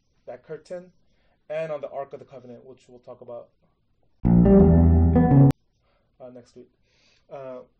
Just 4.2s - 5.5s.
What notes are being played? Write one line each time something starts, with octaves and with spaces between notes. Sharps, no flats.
A#1
G3
E2
B3
C#3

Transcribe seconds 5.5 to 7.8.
uh, next week. Uh,